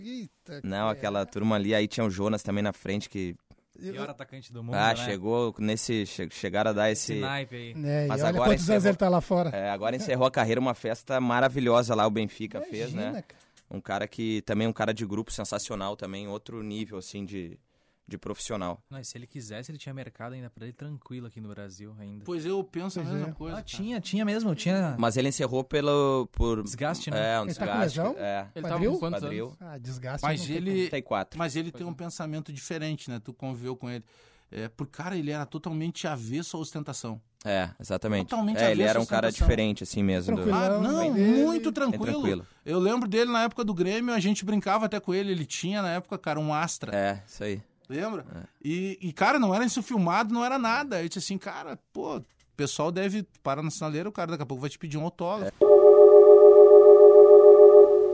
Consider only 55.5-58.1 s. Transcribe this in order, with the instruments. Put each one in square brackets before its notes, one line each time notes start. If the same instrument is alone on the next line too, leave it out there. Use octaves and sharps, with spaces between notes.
[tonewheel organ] F#4 G#4 D5